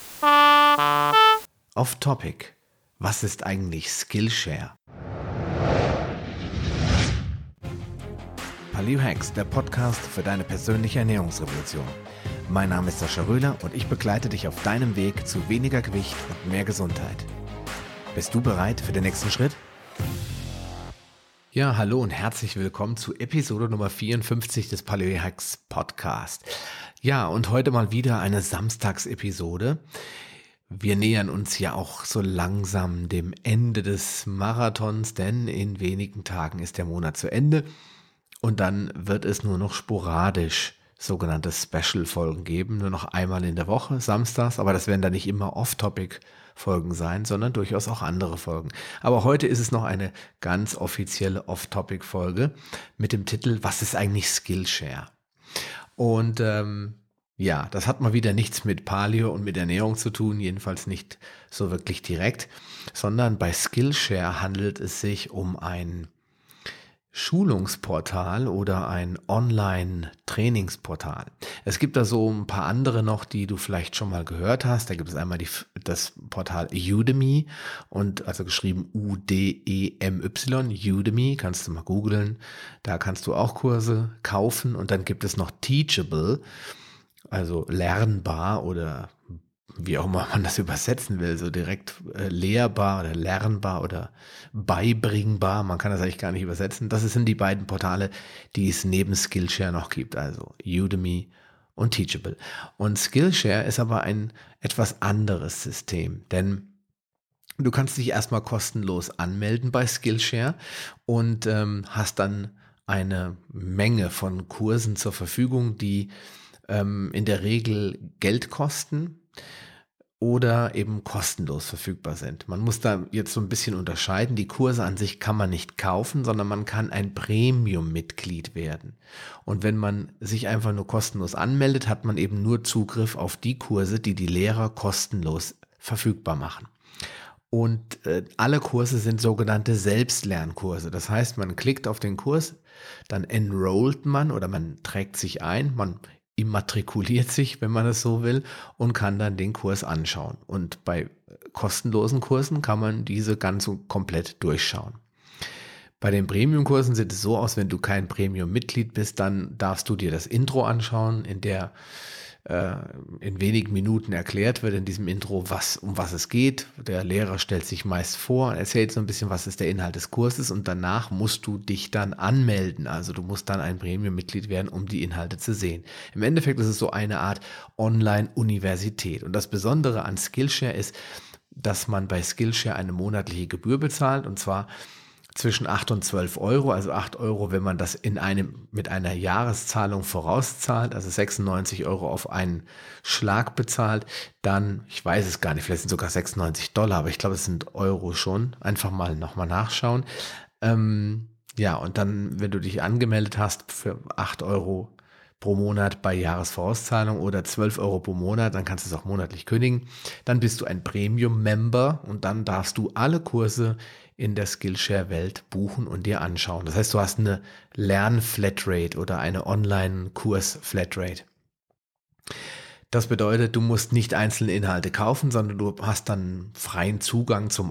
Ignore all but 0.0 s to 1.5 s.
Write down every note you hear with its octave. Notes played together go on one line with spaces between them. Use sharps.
D4
D3
A4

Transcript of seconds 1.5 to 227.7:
Off Topic. Was ist eigentlich Skillshare? Paleo Hacks, der Podcast für deine persönliche Ernährungsrevolution. Mein Name ist Sascha Röhler und ich begleite dich auf deinem Weg zu weniger Gewicht und mehr Gesundheit. Bist du bereit für den nächsten Schritt? Ja, hallo und herzlich willkommen zu Episode Nummer 54 des Paleo Hacks Podcast. Ja, und heute mal wieder eine Samstagsepisode. Wir nähern uns ja auch so langsam dem Ende des Marathons, denn in wenigen Tagen ist der Monat zu Ende und dann wird es nur noch sporadisch sogenannte Special-Folgen geben, nur noch einmal in der Woche, samstags, aber das werden dann nicht immer Off-Topic-Folgen sein, sondern durchaus auch andere Folgen. Aber heute ist es noch eine ganz offizielle Off-Topic-Folge mit dem Titel Was ist eigentlich Skillshare? Und ähm, ja, das hat mal wieder nichts mit Paleo und mit Ernährung zu tun, jedenfalls nicht so wirklich direkt, sondern bei Skillshare handelt es sich um ein Schulungsportal oder ein Online-Trainingsportal. Es gibt da so ein paar andere noch, die du vielleicht schon mal gehört hast. Da gibt es einmal die, das Portal Udemy und also geschrieben U-D-E-M-Y, Udemy, kannst du mal googeln. Da kannst du auch Kurse kaufen und dann gibt es noch Teachable, also lernbar oder wie auch immer man das übersetzen will, so direkt äh, lehrbar oder lernbar oder beibringbar, man kann das eigentlich gar nicht übersetzen. Das sind die beiden Portale, die es neben Skillshare noch gibt, also Udemy und Teachable. Und Skillshare ist aber ein etwas anderes System, denn du kannst dich erstmal kostenlos anmelden bei Skillshare und ähm, hast dann eine Menge von Kursen zur Verfügung, die ähm, in der Regel Geld kosten oder eben kostenlos verfügbar sind. Man muss da jetzt so ein bisschen unterscheiden. Die Kurse an sich kann man nicht kaufen, sondern man kann ein Premium-Mitglied werden. Und wenn man sich einfach nur kostenlos anmeldet, hat man eben nur Zugriff auf die Kurse, die die Lehrer kostenlos verfügbar machen. Und äh, alle Kurse sind sogenannte Selbstlernkurse. Das heißt, man klickt auf den Kurs, dann enrollt man oder man trägt sich ein, man immatrikuliert sich, wenn man es so will, und kann dann den Kurs anschauen. Und bei kostenlosen Kursen kann man diese ganz komplett durchschauen. Bei den Premium-Kursen sieht es so aus, wenn du kein Premium-Mitglied bist, dann darfst du dir das Intro anschauen, in der äh, in wenigen Minuten erklärt wird in diesem Intro, was, um was es geht. Der Lehrer stellt sich meist vor, erzählt so ein bisschen, was ist der Inhalt des Kurses und danach musst du dich dann anmelden. Also du musst dann ein Premium-Mitglied werden, um die Inhalte zu sehen. Im Endeffekt ist es so eine Art Online-Universität. Und das Besondere an Skillshare ist, dass man bei Skillshare eine monatliche Gebühr bezahlt und zwar zwischen 8 und 12 Euro, also 8 Euro, wenn man das in einem, mit einer Jahreszahlung vorauszahlt, also 96 Euro auf einen Schlag bezahlt, dann, ich weiß es gar nicht, vielleicht sind sogar 96 Dollar, aber ich glaube, es sind Euro schon. Einfach mal nochmal nachschauen. Ähm, ja, und dann, wenn du dich angemeldet hast für 8 Euro pro Monat bei Jahresvorauszahlung oder 12 Euro pro Monat, dann kannst du es auch monatlich kündigen. Dann bist du ein Premium-Member und dann darfst du alle Kurse in der Skillshare-Welt buchen und dir anschauen. Das heißt, du hast eine Lern-Flatrate oder eine Online-Kurs-Flatrate. Das bedeutet, du musst nicht einzelne Inhalte kaufen, sondern du hast dann freien Zugang zum